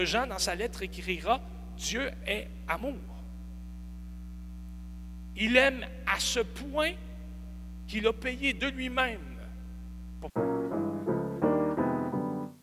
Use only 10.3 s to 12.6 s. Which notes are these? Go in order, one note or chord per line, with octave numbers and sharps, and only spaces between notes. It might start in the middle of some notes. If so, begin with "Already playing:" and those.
B1 A#2 F#3 A#3 C#4
G1 G2 E3 G#3
C#2 C#3 F3 A3
D#2 D#3 G3 A#3 D4
F2 C3 D#3 G#3 B3
F#2 D3 G3 B3